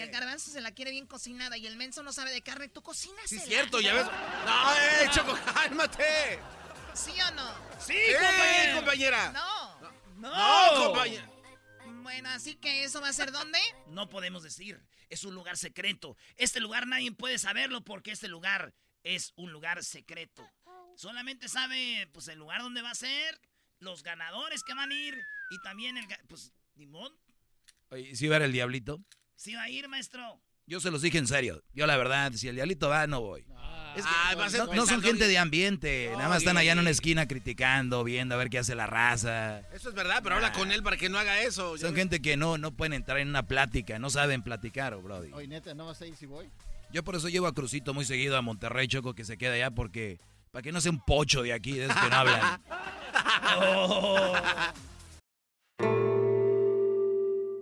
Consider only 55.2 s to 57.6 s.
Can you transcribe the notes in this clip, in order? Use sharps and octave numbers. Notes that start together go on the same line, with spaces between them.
A#2 A3 G4